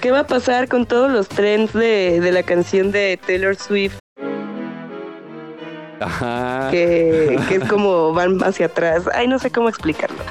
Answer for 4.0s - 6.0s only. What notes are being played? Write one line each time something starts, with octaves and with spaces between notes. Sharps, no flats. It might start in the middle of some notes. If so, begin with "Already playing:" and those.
D#3 G#3 C#4 E4 G#4
E3 B3 E4
F#3 C#4 E4 G#4
D#3 A#3 E4
E3 A#3 D#4 B4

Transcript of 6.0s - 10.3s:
Ajá. Que, que, es como van hacia atrás. Ay, no sé cómo explicarlo.